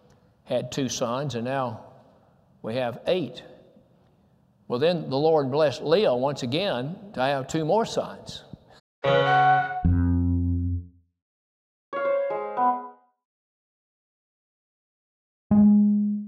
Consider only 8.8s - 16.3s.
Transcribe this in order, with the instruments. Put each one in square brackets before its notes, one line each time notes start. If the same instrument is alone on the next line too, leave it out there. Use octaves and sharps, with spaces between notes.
[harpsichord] C#3 C#4 [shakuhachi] B4
[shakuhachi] F#5
[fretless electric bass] F2
[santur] C#5 F5
C5
G#3
B3
[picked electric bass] G#3